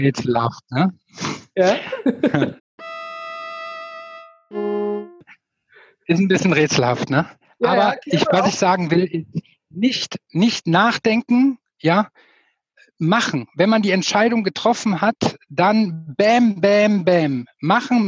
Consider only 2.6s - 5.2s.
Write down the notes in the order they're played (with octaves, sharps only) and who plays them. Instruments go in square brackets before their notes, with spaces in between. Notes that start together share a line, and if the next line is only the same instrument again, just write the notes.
[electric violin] E5 D#6
[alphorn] G#3 [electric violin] F4